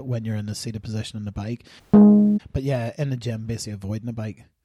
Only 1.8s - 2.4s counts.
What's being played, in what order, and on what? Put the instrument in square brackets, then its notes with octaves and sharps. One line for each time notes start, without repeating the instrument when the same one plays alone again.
[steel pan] G#3